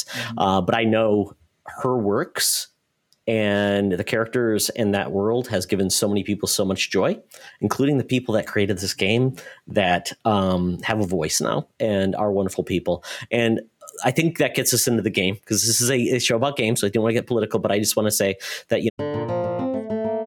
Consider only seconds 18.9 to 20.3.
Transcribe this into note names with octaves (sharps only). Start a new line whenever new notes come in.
D3
A#2
F3
A#2
C4
A3
A3
A#3